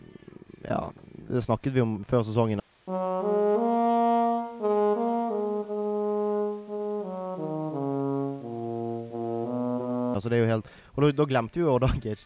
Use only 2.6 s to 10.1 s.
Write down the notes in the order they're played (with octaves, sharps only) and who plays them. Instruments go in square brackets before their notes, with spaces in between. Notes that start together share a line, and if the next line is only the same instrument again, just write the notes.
[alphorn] F#3
G#3
A#3
G#3
A#3
G#3
G#3
G#3
F#3
D#3
C#3
A#2
A#2
B2
B2